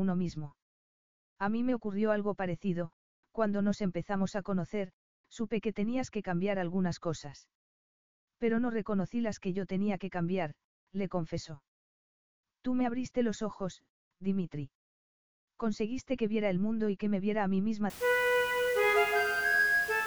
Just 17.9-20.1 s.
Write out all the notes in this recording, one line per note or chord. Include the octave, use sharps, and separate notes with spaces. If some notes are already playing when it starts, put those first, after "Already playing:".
B4
G#4
F5
G6
G#6
A4